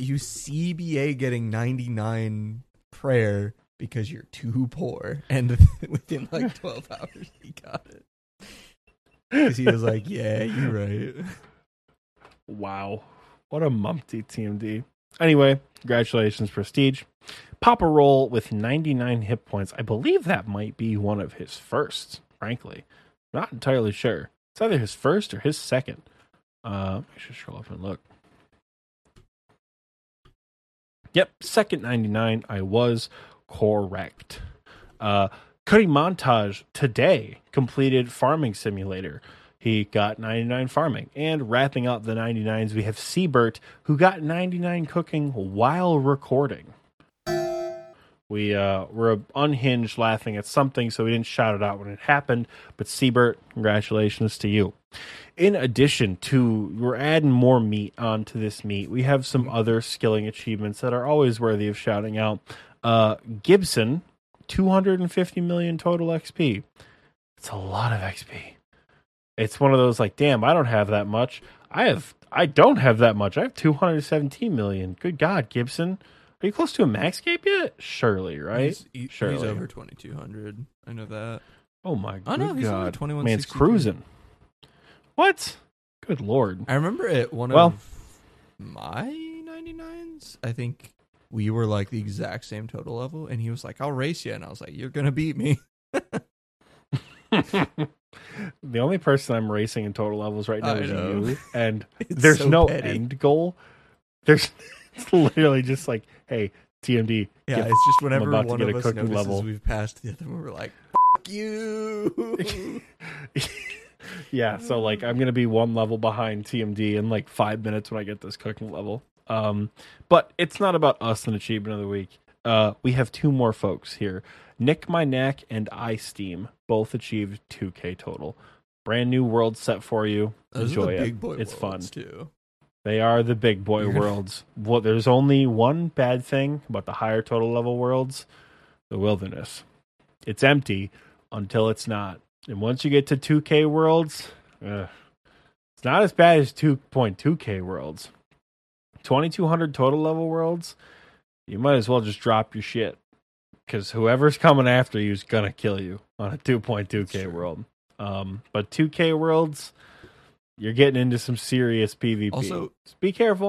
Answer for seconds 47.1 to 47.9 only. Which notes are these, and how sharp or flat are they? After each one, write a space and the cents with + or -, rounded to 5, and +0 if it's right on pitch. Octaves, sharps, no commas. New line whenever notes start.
F4 +0 E5 -10 G5 -20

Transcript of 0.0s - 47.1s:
you CBA getting 99 prayer because you're too poor." And within like 12 hours, he got it because he was like, "Yeah, you're right." Wow. What a mumpty TMD. Anyway, congratulations, Prestige. Papa Roll with 99 hit points. I believe that might be one of his firsts, frankly. Not entirely sure. It's either his first or his second. Uh, I should scroll up and look. Yep, second 99. I was correct. Uh, Cuddy Montage today completed Farming Simulator. He got 99 farming. And wrapping up the 99s, we have Siebert, who got 99 cooking while recording.